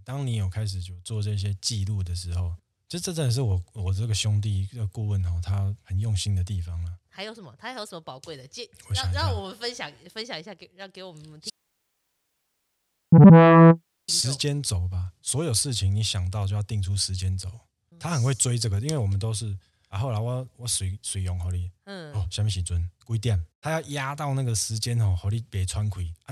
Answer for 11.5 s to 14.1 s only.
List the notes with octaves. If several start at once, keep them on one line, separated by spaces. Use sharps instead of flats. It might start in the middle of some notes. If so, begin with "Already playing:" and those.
E3
D3
G3
E3